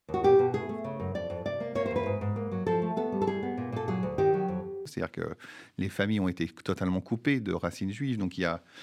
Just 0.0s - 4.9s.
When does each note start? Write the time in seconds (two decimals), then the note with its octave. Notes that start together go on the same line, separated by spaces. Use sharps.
0.09 D#2
0.14 F#4
0.24 B2 G4
0.39 B2
0.54 A3 G#4
0.69 A3
0.84 C#3
1.00 F#2
1.15 F2 D5
1.30 F2
1.45 C3 D5
1.60 A#3
1.75 A#3 C#5
1.86 C5
1.91 E2 B4
2.06 G#2
2.21 G#2
2.36 A#3
2.51 F#3
2.66 F3 A4
2.82 A3
2.97 B3 A4
3.12 G3
3.22 A4
3.27 G3 G#4
3.43 B3
3.57 A#2
3.72 A#2 A4
3.88 F#3 G#4
4.03 D2
4.18 D#3 G4
4.34 F#3
4.48 F2